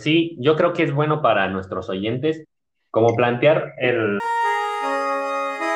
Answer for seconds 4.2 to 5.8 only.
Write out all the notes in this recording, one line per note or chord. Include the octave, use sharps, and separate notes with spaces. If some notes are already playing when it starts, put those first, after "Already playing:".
Already playing: A#4 A#5
G#4
C#4 D#5 D#6
G#4
E4 D#5 D#6